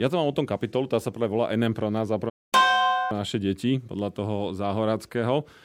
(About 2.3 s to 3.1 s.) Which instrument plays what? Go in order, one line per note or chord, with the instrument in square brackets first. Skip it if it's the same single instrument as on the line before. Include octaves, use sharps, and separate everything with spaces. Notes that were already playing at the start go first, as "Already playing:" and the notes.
[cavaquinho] C5 F#5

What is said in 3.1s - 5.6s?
naše deti, podľa toho Záhorackého.